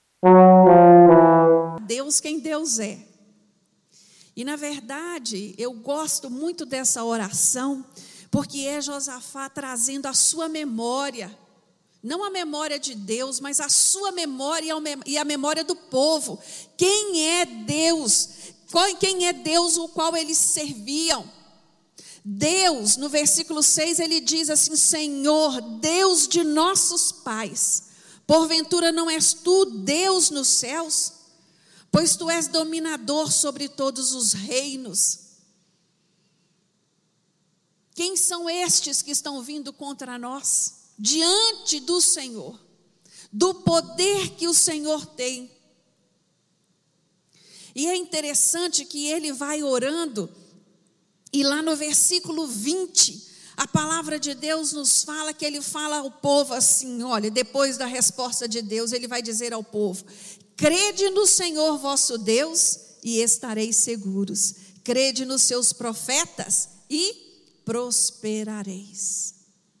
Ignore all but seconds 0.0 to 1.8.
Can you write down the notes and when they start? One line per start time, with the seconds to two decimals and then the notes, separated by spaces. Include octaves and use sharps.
0.24 F#3
0.66 F3
1.08 E3